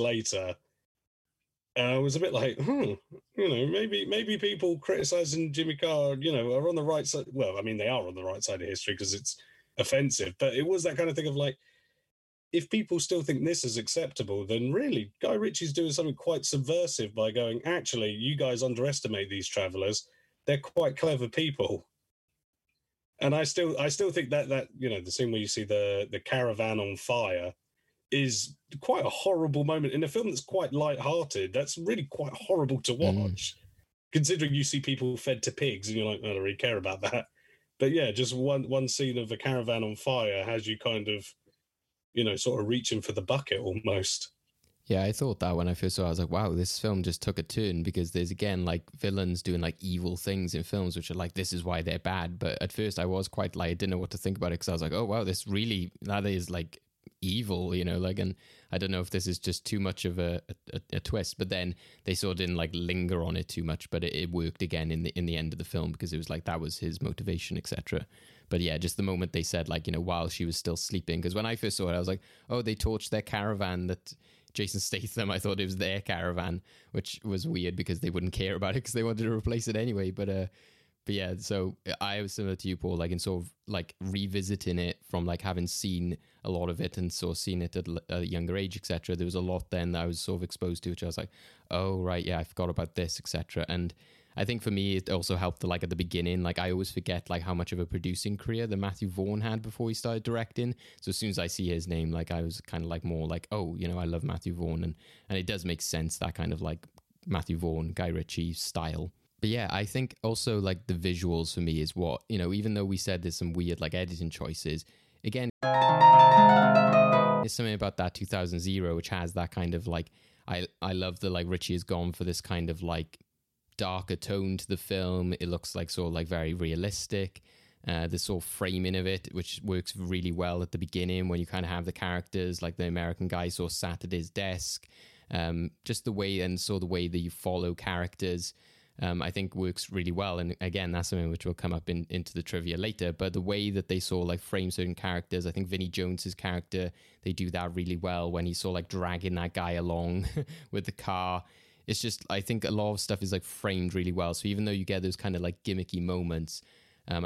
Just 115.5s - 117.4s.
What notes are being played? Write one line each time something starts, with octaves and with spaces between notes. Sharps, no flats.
C3 G#5
A#5
A5
D#3
A#5
C3
A5
A#5
G#3 A5
F#5
F5
C3
E5
D#3
D#5
B2 B4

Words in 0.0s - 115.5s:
later. And I was a bit like, hmm, you know, maybe maybe people criticizing Jimmy Carr, you know, are on the right side. Well, I mean, they are on the right side of history because it's offensive. But it was that kind of thing of like, if people still think this is acceptable, then really Guy Ritchie's doing something quite subversive by going, actually, you guys underestimate these travelers. They're quite clever people. And I still I still think that that, you know, the scene where you see the the caravan on fire is quite a horrible moment in a film that's quite light-hearted. That's really quite horrible to mm. watch. Considering you see people fed to pigs and you're like, I don't really care about that. But yeah, just one one scene of a caravan on fire has you kind of you know, sort of reaching for the bucket almost. Yeah, I thought that when I first saw it, I was like, wow, this film just took a turn because there's again like villains doing like evil things in films, which are like, this is why they're bad. But at first I was quite like, I didn't know what to think about it because I was like, oh, wow, this really, that is like evil, you know, like, and I don't know if this is just too much of a, a, a twist, but then they sort of didn't like linger on it too much, but it, it worked again in the, in the end of the film because it was like, that was his motivation, etc. But yeah, just the moment they said like, you know, while she was still sleeping, because when I first saw it, I was like, oh, they torched their caravan that Jason Statham, I thought it was their caravan, which was weird because they wouldn't care about it because they wanted to replace it anyway. But uh, but yeah, so I was similar to you, Paul, like in sort of like revisiting it from like having seen a lot of it and sort of seen it at a younger age, etc. There was a lot then that I was sort of exposed to, which I was like, oh right, yeah, I forgot about this, etc. And I think for me, it also helped like at the beginning. Like I always forget like how much of a producing career that Matthew Vaughn had before he started directing. So as soon as I see his name, like I was kind of like more like, oh, you know, I love Matthew Vaughn, and and it does make sense that kind of like Matthew Vaughn, Guy Ritchie style. But yeah, I think also like the visuals for me is what you know. Even though we said there's some weird like editing choices, again,